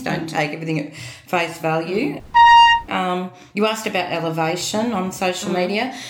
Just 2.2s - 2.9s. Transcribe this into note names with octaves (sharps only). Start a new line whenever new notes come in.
A#5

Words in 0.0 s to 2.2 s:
Don't take everything at face value.